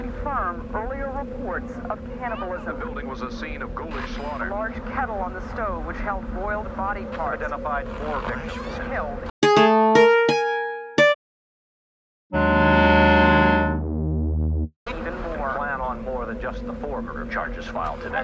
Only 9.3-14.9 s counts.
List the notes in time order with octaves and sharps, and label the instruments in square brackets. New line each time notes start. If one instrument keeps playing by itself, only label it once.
[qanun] G#4
A3
A#4
G#5
D5
[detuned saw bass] D#2 [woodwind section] F#3 G#3 D4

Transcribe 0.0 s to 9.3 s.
confirm earlier reports of cannibalism. The building was a scene of ghoulish slaughter. A slaughter. large kettle on the stove which held boiled body parts Identified more victims and killed